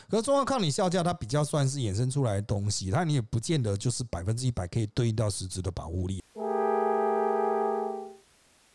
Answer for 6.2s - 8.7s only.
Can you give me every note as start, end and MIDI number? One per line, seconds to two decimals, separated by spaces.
6.38 8.15 57
6.38 8.15 67
6.38 8.15 68
6.38 8.15 70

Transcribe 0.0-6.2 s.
可是综合抗体效价它比较算是衍生出来的东西，它你也不见得就是百分之一百可以对应到实质的保护力。